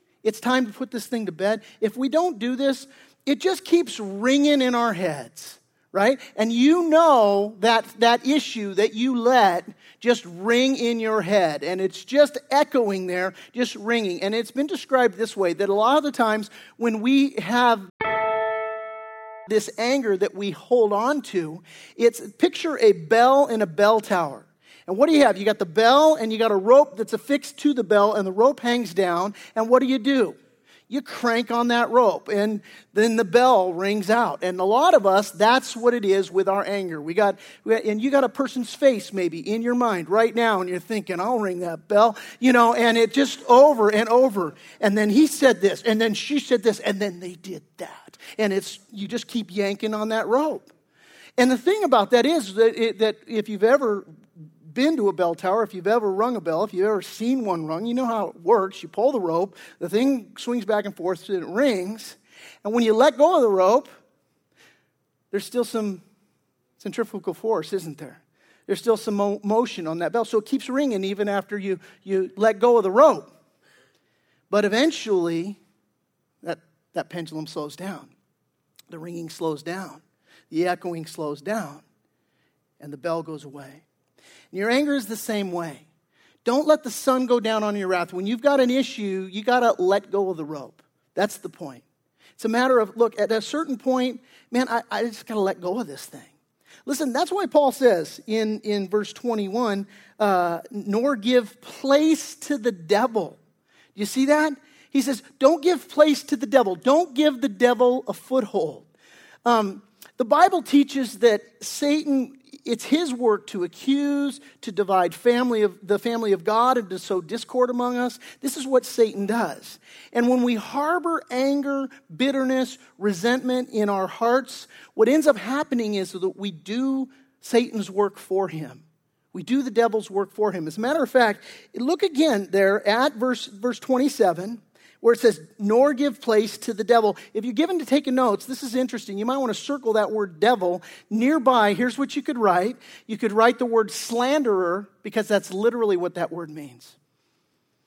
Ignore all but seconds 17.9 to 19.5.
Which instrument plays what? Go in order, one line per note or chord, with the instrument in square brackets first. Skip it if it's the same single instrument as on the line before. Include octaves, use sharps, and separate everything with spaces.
[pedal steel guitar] A4 E5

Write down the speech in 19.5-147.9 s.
this anger that we hold on to, it's picture a bell in a bell tower. And what do you have? You got the bell and you got a rope that's affixed to the bell and the rope hangs down. And what do you do? You crank on that rope and then the bell rings out. And a lot of us, that's what it is with our anger. We got, and you got a person's face maybe in your mind right now and you're thinking, I'll ring that bell, you know, and it just over and over. And then he said this and then she said this and then they did that. And it's, you just keep yanking on that rope. And the thing about that is that, it, that if you've ever been to a bell tower, if you've ever rung a bell, if you've ever seen one rung, you know how it works. You pull the rope, the thing swings back and forth, and it rings. And when you let go of the rope, there's still some centrifugal force, isn't there? There's still some mo- motion on that bell. So it keeps ringing even after you, you let go of the rope. But eventually, that, that pendulum slows down. The ringing slows down. The echoing slows down. And the bell goes away. And your anger is the same way. Don't let the sun go down on your wrath. When you've got an issue, you got to let go of the rope. That's the point. It's a matter of, look, at a certain point, man, I, I just got to let go of this thing. Listen, that's why Paul says in, in verse 21 uh, nor give place to the devil. Do you see that? He says, don't give place to the devil. Don't give the devil a foothold. Um, the Bible teaches that Satan it's his work to accuse, to divide family of, the family of God, and to sow discord among us. This is what Satan does. And when we harbor anger, bitterness, resentment in our hearts, what ends up happening is that we do Satan's work for him. We do the devil's work for him. As a matter of fact, look again there at verse, verse 27 where it says, nor give place to the devil. If you're given to taking notes, this is interesting. You might want to circle that word devil. Nearby, here's what you could write. You could write the word slanderer, because that's literally what that word means.